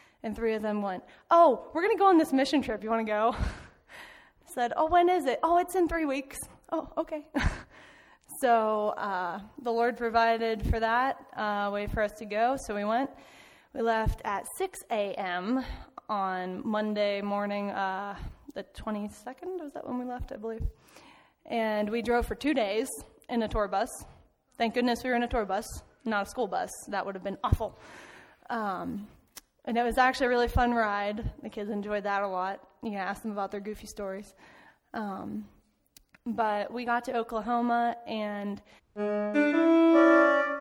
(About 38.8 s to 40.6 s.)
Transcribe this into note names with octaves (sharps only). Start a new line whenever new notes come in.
G#3
D4
E4
C#4 D5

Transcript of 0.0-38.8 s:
And three of them went, "Oh, we're going to go on this mission trip. You want to go?" said, "Oh, when is it? Oh, it's in three weeks." Oh, okay. So uh, the Lord provided for that uh, way for us to go. So we went. We left at 6 a.m. on Monday morning, uh, the 22nd. Was that when we left? I believe. And we drove for two days in a tour bus. Thank goodness we were in a tour bus, not a school bus. That would have been awful. Um, and it was actually a really fun ride. The kids enjoyed that a lot. You can ask them about their goofy stories. Um, but we got to Oklahoma and